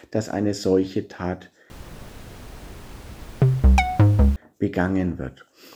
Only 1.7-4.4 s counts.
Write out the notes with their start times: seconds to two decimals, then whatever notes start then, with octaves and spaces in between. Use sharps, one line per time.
3.42 C3
3.64 C2
3.78 F#5
4.00 G#2
4.19 C#2